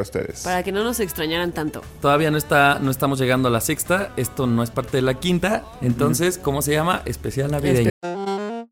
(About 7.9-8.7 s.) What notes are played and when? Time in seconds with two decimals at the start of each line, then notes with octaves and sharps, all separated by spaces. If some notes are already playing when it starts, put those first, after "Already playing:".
8.03 F3
8.16 G3
8.26 G3
8.38 G#3
8.50 A#3